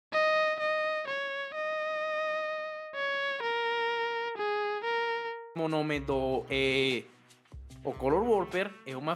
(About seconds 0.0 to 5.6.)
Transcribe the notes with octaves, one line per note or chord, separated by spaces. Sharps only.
D#5
D#5
C#5
D#5
C#5
A#4
G#4
A#4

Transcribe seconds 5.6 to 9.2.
o nome do é, o Color Warper é uma